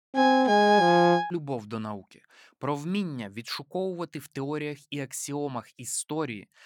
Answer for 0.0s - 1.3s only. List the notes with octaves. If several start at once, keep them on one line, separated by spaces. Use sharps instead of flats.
C4 G#5
G#3 G#5
F3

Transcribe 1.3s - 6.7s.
любов до науки, про вміння відшуковувати в теоріях і аксіомах історії